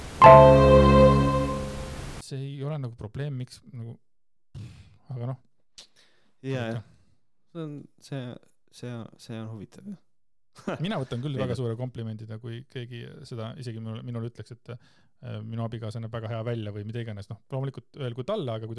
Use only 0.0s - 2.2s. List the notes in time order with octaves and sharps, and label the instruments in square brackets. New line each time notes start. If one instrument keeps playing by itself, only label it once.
[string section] C#2 C#3 C5 [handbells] E5 A5 C6